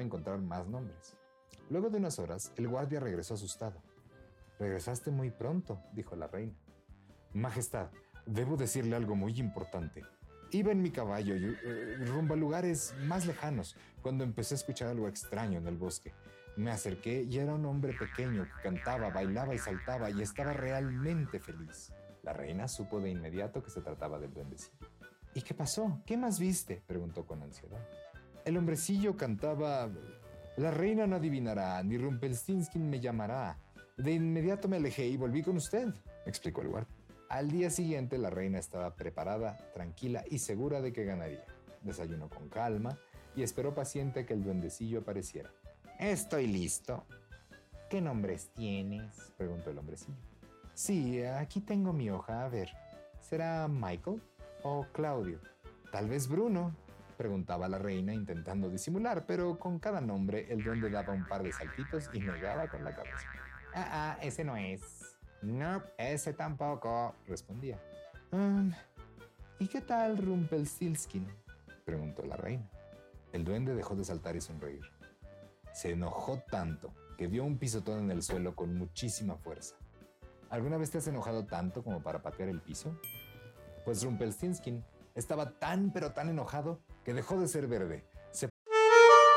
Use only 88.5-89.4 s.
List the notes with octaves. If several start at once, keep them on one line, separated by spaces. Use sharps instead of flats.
A4
A#4
D5